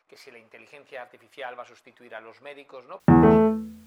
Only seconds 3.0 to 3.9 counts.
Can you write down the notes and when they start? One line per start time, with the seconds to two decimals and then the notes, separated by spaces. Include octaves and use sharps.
3.08 E2
3.23 A3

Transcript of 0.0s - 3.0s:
Que si la inteligencia artificial va a sustituir a los médicos, ¿no?